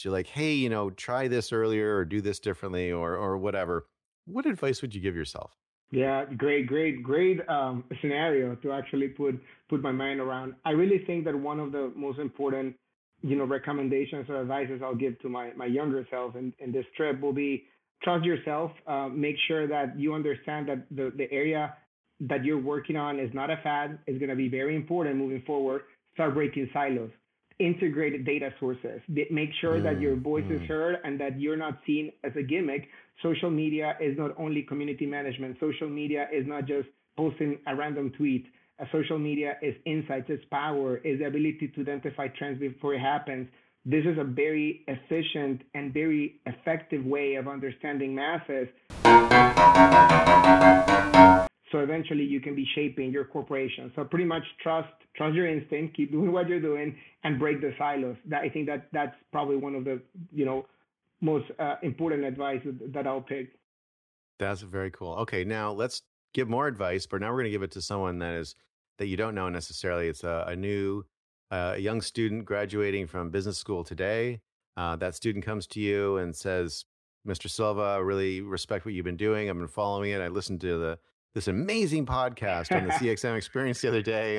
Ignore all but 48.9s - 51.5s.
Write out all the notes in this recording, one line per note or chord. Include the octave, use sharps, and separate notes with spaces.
A#2
B2
F2
F#2
F2
E2
F2
F#2
F#2
G2
F#2